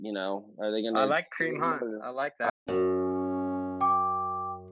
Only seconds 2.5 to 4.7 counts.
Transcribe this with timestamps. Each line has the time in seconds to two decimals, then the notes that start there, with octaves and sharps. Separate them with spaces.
2.68 F#2 C#4
3.81 G5 D6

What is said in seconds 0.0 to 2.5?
You know, are they gonna? I like Kareem Hunt. I like that.